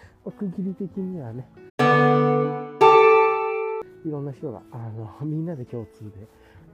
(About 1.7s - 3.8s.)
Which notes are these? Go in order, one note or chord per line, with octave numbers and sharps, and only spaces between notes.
D3 B3
G4 A4